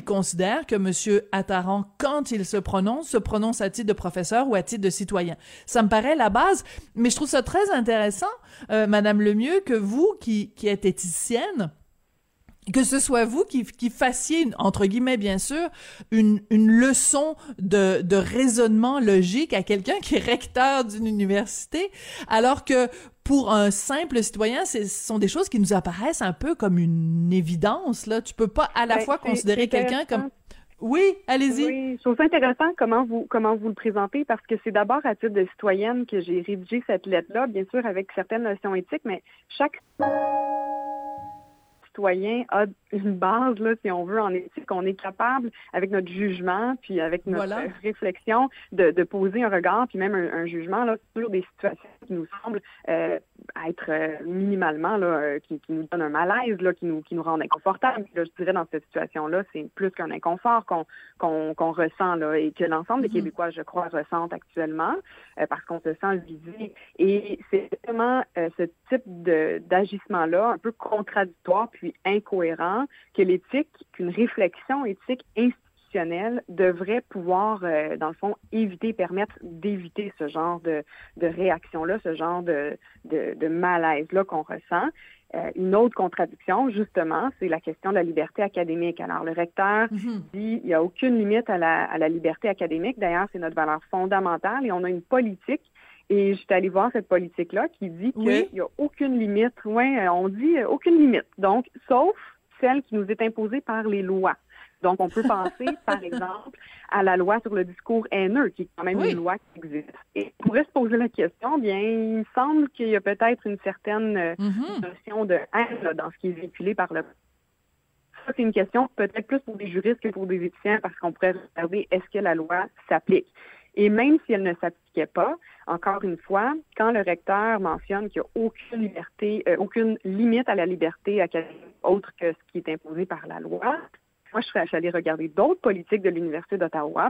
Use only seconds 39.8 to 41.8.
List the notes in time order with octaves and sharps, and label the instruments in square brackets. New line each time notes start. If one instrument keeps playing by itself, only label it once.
[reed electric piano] D4 C#5 D#5 G#5